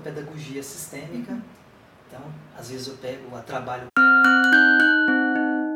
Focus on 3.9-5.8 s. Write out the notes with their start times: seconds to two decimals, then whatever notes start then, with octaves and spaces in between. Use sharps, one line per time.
3.97 C4 F6
4.24 C4 F#6
4.44 F#6
4.52 D#4 G6
4.80 D#4 F#6
5.08 C4
5.36 D#4